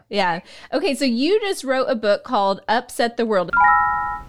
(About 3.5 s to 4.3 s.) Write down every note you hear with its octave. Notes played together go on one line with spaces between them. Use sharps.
G#5 B5 E6 F6 A#6